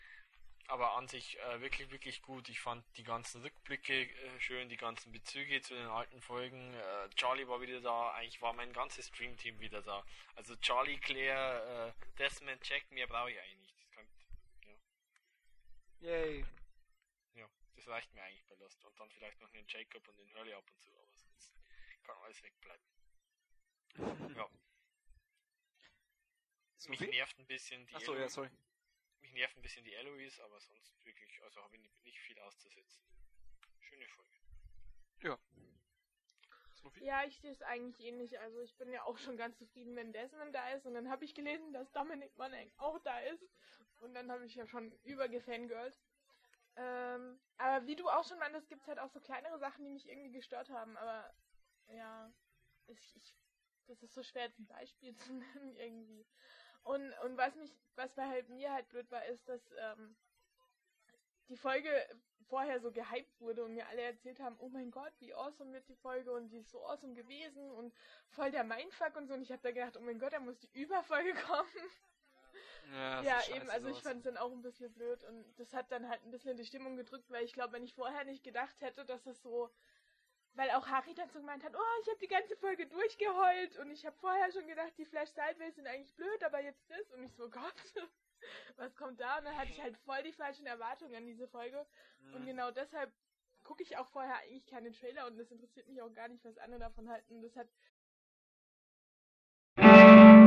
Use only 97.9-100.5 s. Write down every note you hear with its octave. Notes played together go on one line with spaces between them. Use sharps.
G3 A3